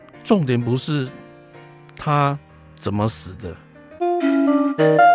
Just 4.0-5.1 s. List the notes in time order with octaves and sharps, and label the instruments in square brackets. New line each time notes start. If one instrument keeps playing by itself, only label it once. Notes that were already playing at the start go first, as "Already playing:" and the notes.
[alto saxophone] F4
[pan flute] C#4 [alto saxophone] E4
[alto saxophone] D4
[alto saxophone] D#3 [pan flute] D5
[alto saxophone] F5